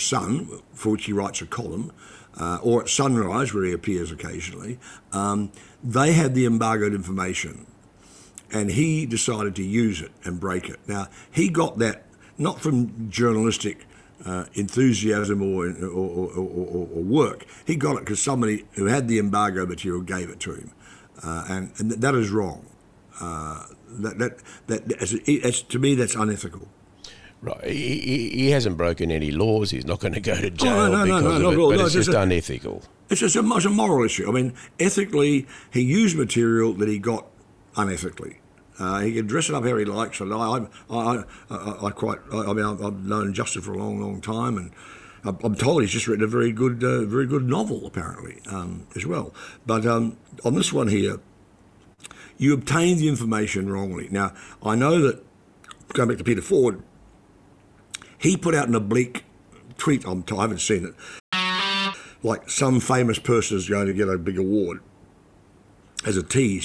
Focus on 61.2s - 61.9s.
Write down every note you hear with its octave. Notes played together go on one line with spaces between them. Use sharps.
F#3
G3